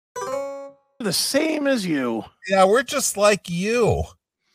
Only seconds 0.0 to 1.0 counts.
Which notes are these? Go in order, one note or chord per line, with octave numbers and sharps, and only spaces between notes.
B4
G4
C4
C#4